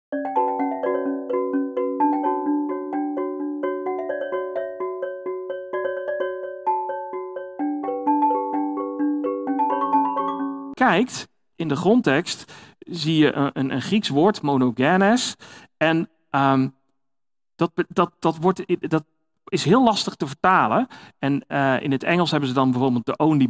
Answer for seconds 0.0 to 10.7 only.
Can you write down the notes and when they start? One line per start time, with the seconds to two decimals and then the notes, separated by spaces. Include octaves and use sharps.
0.12 C#4 D5
0.25 G5
0.36 F#4 B4 A5
0.48 G5
0.59 C#4 F#5
0.71 E5
0.83 F#4 B4 D5
0.94 C#5
1.06 C#4
1.30 F#4 B4
1.53 C#4
1.77 F#4 B4
2.00 D4 A5
2.13 G5
2.23 F#4 C#5 A5
2.46 D4
2.69 F#4 C#5
2.93 D4 G5
3.17 F#4 C#5
3.40 D4
3.63 F#4 C#5
3.86 F#4 F#5
3.99 E5
4.09 C#5 D5
4.21 C#5
4.32 F#4 C#5
4.56 C#5 E5
4.80 F#4
5.02 C#5
5.26 F#4
5.50 C#5
5.73 F#4 D5
5.85 C#5
5.97 C#5
6.08 D5
6.20 F#4 C#5
6.43 C#5
6.67 F#4 A5
6.89 C#5
7.13 F#4
7.36 C#5
7.59 D4 G5
7.83 G4 B4 G5
8.06 D4 A5
8.22 A5
8.30 G4 B4
8.53 D4 G5
8.77 G4 B4
8.99 D4
9.24 G4 B4
9.47 C#4 G5
9.59 A5
9.70 G4 C#5 B5
9.81 C#6
9.93 C#4 A5
10.05 B5
10.16 G4 C#5 C#6
10.28 D6
10.39 C#4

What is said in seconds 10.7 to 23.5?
kijkt, in de grondtekst, zie je een, een, een Grieks woord, monogenes. En um, dat, dat, dat, wordt, dat is heel lastig te vertalen. En uh, in het Engels hebben ze dan bijvoorbeeld de only